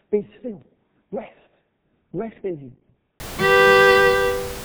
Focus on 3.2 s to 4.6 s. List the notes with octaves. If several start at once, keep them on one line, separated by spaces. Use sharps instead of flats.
G4 B4